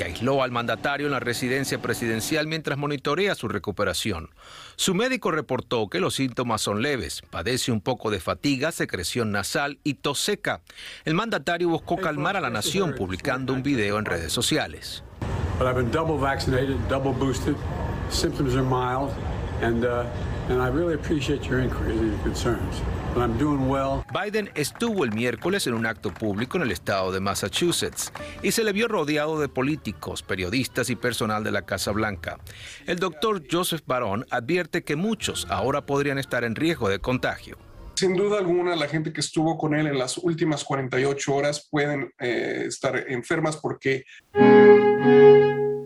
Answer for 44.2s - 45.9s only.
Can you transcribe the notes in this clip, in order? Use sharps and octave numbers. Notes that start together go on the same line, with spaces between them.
B2 G#3 C#4 G#4
C#3 B3 G#4